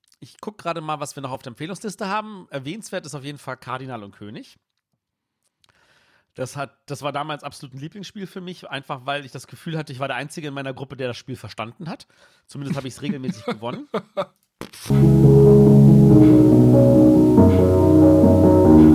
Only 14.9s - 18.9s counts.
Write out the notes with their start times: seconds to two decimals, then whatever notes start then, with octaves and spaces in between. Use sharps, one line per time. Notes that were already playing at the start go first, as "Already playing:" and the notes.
Already playing: C#2
15.02 E3
15.23 C#3
15.45 G#3
15.66 C#2
15.87 E3
16.09 B1
16.30 F#3
16.51 B2
16.73 C#4
16.94 B1
17.15 F#3
17.37 F#2
17.59 F#3
17.80 D#3
18.01 C#4
18.23 F#2
18.43 F#3
18.65 D#2